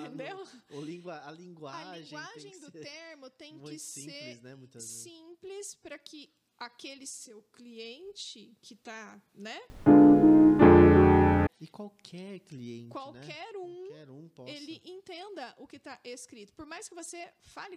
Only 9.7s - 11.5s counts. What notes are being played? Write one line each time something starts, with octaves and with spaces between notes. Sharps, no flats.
D3 G#3 B3 D4 F4
D#4
F2 D3 G#3 D4 F4
F#4